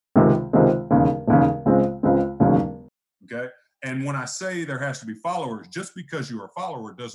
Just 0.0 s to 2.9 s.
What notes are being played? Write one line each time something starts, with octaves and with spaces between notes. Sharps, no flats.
C#2 C3 D#3 G#3 C4
C#2 C3 D#3 G#3 C4
E1 D#2 C#3
E1 D#2 C#3
C#2 C#3 G#3 C4
C#2 C#3 G#3 C4
E1 D#2 C#3 F#3 C#4